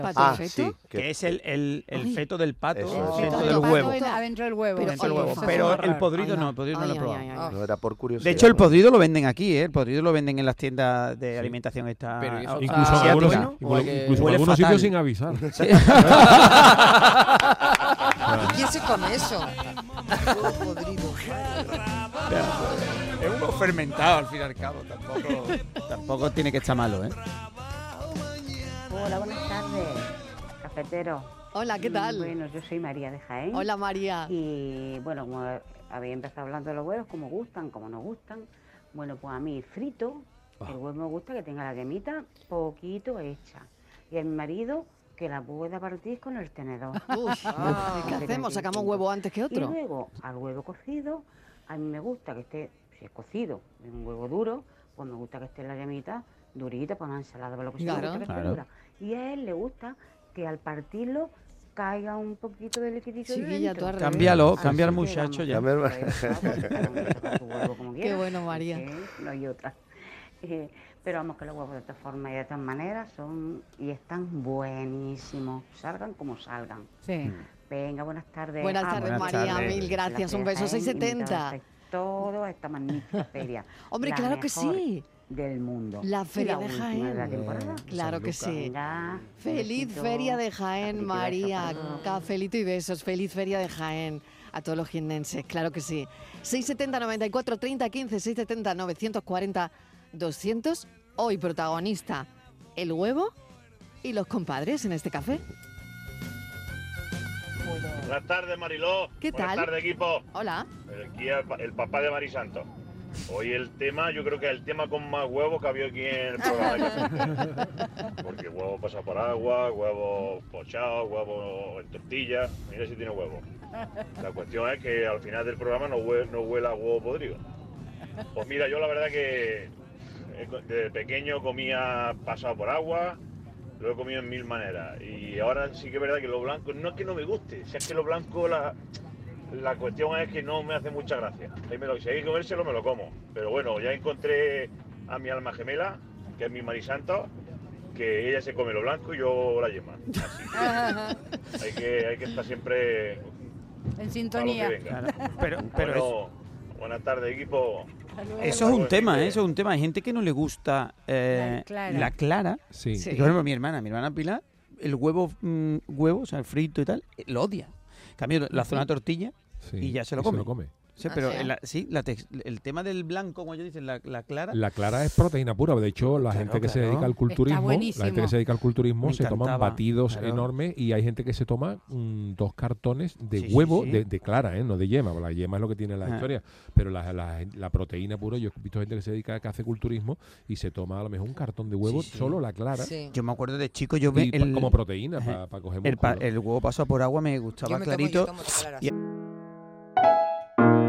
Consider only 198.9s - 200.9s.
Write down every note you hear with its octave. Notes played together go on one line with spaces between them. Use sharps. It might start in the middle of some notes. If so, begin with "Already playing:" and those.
Already playing: E3 G#3
F#5
E5 G#5
A#2 A#3 D#4